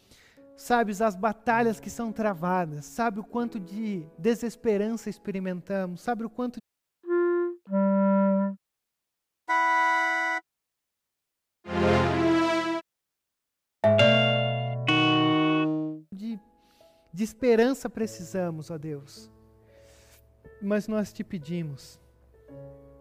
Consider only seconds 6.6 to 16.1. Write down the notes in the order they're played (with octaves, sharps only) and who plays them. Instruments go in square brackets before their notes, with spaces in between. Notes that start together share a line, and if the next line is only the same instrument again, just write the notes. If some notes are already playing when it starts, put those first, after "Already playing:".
[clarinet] F4
G3
[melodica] E4 F#5 B5
[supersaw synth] F2 C3 F3 G#3 F4
E4
[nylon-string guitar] G#2 [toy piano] E5
[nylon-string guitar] B2 A3 [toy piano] D5 [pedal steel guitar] F5
[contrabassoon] D#3 [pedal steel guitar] F#4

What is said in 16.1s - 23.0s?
de, de esperança precisamos, ó Deus. Mas nós te pedimos,